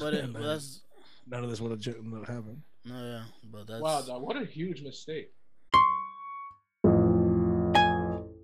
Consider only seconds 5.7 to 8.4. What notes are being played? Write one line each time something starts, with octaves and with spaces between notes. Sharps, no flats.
C6 C#6
A1 F2
G#5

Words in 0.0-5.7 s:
but it, but that's none of this would have happened. no, yeah, but that's wow, dog, what a huge mistake.